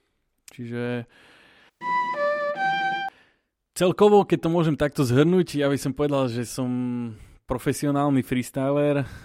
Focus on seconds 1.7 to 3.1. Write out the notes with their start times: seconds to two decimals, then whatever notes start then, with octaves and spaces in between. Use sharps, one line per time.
1.83 B5
2.17 D5
2.57 G5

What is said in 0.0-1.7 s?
Čiže